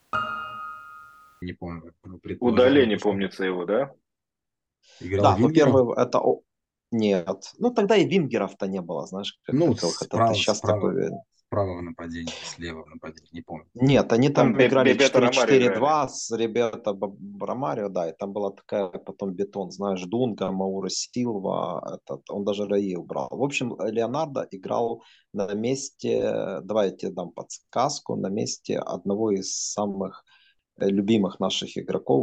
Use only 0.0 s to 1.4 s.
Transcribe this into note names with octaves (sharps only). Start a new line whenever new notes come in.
D#6 F6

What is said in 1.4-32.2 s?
не помню. Ну, Удали не помнится его, да? Играл да, ну первый это нет, ну тогда и вингеров-то не было, знаешь, как ну, справа, сейчас справа, такой правого нападения, слева нападения, не помню. Нет, они там, там играли 4-4-2 с ребята Ромарио, да, и там была такая потом бетон, знаешь, Дунга, Маура Силва, этот, он даже Раил брал. В общем, Леонардо играл на месте, давайте дам подсказку, на месте одного из самых любимых наших игроков,